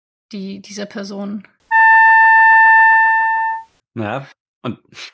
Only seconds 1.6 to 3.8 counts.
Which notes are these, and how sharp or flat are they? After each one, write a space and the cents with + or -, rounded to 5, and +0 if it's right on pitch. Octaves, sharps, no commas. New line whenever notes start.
A5 +25